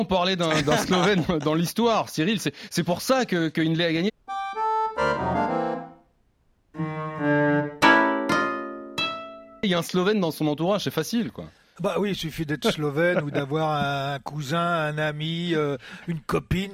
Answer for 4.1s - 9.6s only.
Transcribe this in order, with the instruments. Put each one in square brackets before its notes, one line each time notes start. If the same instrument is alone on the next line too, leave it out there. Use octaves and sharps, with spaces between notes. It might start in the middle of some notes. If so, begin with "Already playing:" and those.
[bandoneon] G5 D6
A4
D2 A#4 C5 D5 B5 F6
F2 C3 F#3 D#4
G#3 A#3 D4 F5
E3 A#3 C4
[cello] D#3
D3
[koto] A3 C#4 E4 G4 A#4 B4
F4 D#5
E5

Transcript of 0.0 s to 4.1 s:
parler d'un Slovène dans l'histoire. Cyril, c'est c'est pour ça que, que Hindley a gagné.